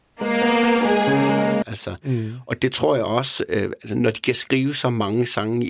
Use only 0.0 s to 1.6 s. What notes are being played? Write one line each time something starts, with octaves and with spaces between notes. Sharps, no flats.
G#3 A#3
B3
B3
G#3 G#4
C#3
A#3
G#3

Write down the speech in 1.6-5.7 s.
Altså, mm. Og det tror jeg også, øh, altså, når de kan skrive så mange sange i